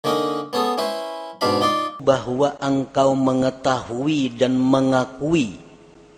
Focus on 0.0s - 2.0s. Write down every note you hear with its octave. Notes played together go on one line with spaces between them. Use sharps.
D3 A#3 C#4 D#4 A#4
B3 C#4 G#4 A4
C#4 E4 B4 C5
G#2 B2 C4 D4 F5 B5
D#4 F4 D5 C6